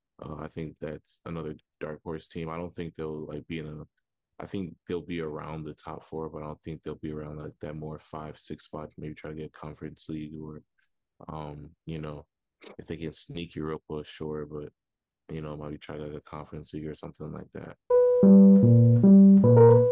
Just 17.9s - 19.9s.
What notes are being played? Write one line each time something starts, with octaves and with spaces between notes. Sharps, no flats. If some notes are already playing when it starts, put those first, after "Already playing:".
Already playing: B4
G3
A#2
G3
A#2 B4
A#4
B4